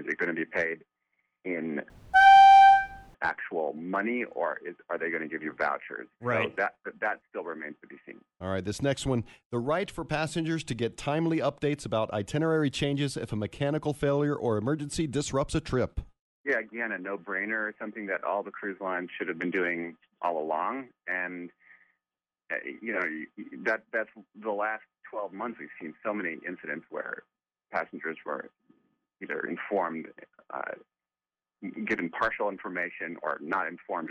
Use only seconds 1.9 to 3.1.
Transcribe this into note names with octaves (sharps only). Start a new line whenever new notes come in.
G5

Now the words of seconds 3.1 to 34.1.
actual money, or is, are they going to give you vouchers? Right. So that that still remains to be seen. All right, this next one the right for passengers to get timely updates about itinerary changes if a mechanical failure or emergency disrupts a trip. Yeah, again, a no-brainer, something that all the cruise lines should have been doing all along. And uh, you know that that's the last 12 months we've seen so many incidents where passengers were either informed, uh, given partial information, or not informed